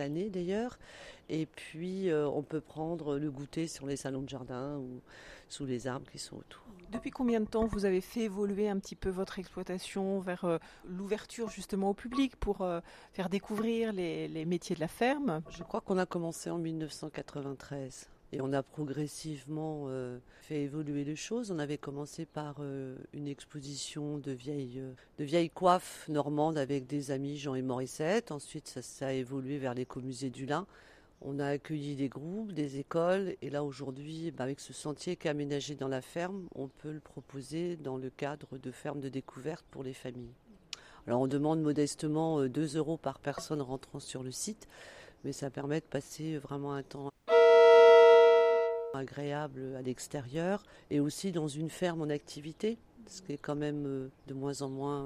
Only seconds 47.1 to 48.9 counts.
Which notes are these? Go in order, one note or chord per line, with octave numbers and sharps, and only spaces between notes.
A#4 E5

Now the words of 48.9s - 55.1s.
agréable à l'extérieur et aussi dans une ferme en activité, ce qui est quand même euh, de moins en moins